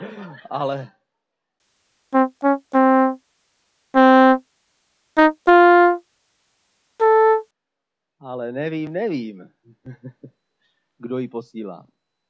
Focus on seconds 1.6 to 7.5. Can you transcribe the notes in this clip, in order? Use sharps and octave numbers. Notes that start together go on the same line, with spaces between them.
C4
C#4
C4
C4
D#4
F4
A4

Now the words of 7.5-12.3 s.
ale nevím, nevím, kdo ji posílá.